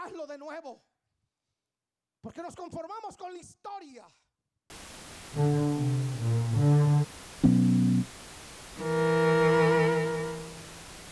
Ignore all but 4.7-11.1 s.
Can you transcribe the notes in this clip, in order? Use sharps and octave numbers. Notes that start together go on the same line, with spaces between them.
D3
C3
A#2
D3
B2 F#3 B3 C#4
E3 A#4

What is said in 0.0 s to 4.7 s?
hazlo de nuevo. Porque nos conformamos con la historia